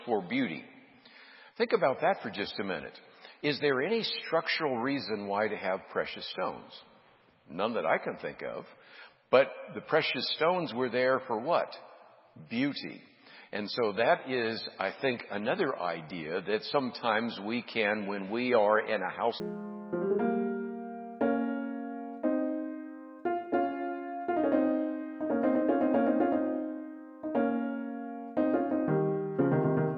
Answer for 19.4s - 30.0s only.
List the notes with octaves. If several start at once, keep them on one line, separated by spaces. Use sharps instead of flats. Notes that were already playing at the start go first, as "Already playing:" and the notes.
Already playing: F3 G#3
F3
G3
G#3
G3 A#3
A#3 C#4
C4 D#4
F4
C#4 F4
F4
D#4
C#4
C4 D#4
D#4
A#3 C#4
C4 D#4
C4 D#4
C#4 F4
C4 D#4
A#3 C#4
C4 D#4
C#4 F4
C4 D#4
D#4
A#3 C#4
C4 D#4
C#4 F4
C4 D#4
D#3 G3
C#3 F3
C3 D#3
C3 D#3
C3 D#3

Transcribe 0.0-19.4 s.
for beauty. Think about that for just a minute. Is there any structural reason why to have precious stones? None that I can think of. But the precious stones were there for what? Beauty. And so that is, I think, another idea that sometimes we can, when we are in a house